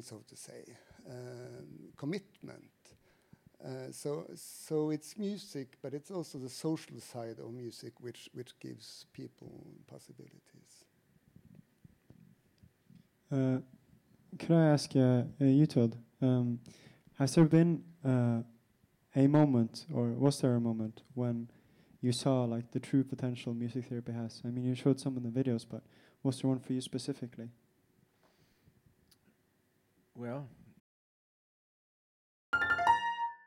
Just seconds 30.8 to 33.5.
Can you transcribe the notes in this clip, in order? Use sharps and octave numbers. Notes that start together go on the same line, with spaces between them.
F6
A6
F6
F5
A#5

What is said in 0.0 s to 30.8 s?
so to say, um, commitment. Uh, so, so it's music, but it's also the social side of music which, which gives people possibilities. Uh, could I ask uh, uh, you, Todd? Um, has there been uh, a moment, or was there a moment when you saw like the true potential music therapy has? I mean, you showed some of the videos, but was there one for you specifically? Well,